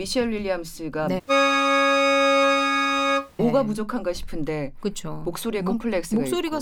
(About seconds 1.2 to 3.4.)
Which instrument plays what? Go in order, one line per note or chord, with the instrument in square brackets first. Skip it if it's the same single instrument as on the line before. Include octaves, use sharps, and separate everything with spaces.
[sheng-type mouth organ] C#4 C#5 D#6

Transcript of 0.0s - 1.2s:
미셸 윌리엄스가 네.